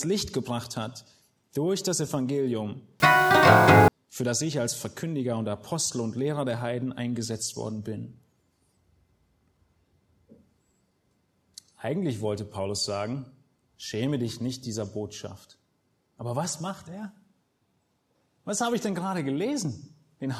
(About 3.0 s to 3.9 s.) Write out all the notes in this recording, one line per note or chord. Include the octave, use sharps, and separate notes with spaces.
F4 F#4 D#5 B5
D#4 G4
A2 F3 F#4
F2 G#2 G#4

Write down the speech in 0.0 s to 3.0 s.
Licht gebracht hat, durch das Evangelium,